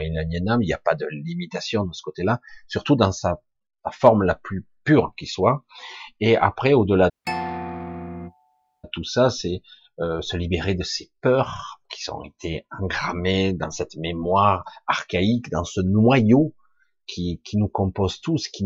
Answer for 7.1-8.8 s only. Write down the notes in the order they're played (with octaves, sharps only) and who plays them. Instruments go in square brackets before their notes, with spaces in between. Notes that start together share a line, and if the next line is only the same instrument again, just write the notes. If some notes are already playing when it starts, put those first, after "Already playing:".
[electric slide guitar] F2 B3 F4 [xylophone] F#5 A5 A6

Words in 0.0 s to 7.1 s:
inaliénables. Il n'y a pas de limitation de ce côté-là, surtout dans sa, forme la plus pure qui soit. Et après, au-delà